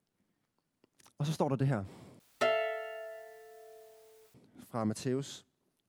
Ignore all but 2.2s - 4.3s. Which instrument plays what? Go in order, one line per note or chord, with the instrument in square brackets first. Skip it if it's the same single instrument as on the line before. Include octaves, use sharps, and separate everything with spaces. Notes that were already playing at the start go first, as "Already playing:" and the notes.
[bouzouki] A4 E5 F5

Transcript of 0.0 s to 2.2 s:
Og så står der det her